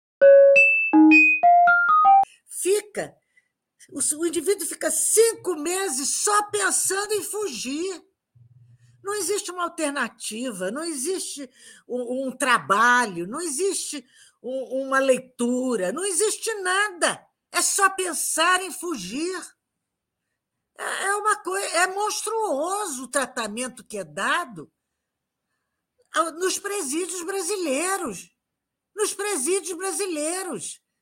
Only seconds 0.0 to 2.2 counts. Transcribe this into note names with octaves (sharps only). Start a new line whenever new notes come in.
C#5
E7
D#4
D#7
F5
F6
D#6
G5